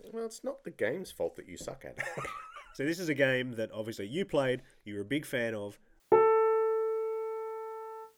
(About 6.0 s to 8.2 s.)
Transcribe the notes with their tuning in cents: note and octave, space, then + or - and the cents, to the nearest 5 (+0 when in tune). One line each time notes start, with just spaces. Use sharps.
A4 +10